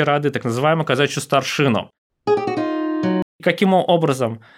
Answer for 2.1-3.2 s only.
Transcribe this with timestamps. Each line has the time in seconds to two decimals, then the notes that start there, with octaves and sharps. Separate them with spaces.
2.27 G#4
2.37 G4
2.47 F#4
2.57 D#4 F4
3.03 F#3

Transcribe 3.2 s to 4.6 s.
Каким образом?